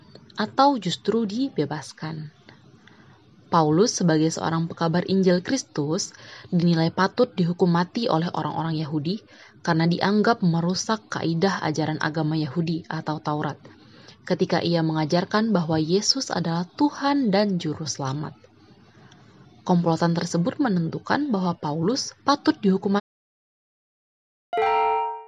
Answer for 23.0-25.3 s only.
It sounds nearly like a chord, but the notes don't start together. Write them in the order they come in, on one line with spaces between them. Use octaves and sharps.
F5 A4 G5 A#5